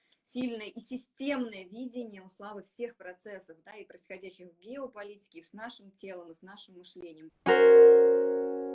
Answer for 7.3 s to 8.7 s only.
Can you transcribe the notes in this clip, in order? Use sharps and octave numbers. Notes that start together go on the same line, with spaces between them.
C#4 F#4 A#4 C5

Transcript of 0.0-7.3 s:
сильное и системное видение у Славы всех процессов, да, и происходящих в геополитике, и с нашим телом, и с нашим мышлением.